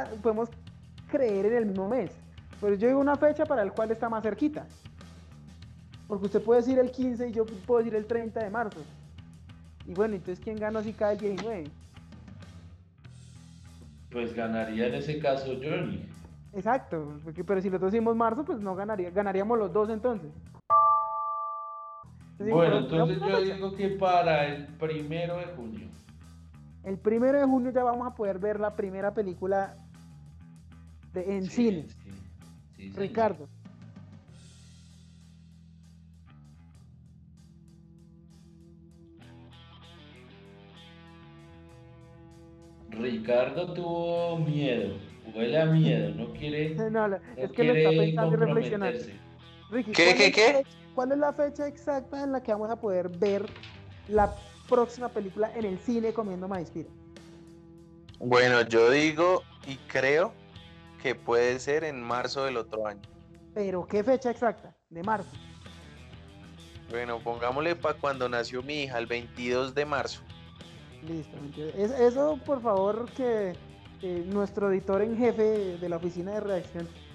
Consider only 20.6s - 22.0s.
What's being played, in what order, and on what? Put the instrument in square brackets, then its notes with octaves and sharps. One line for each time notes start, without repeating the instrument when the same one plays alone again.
[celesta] E5 A5 D6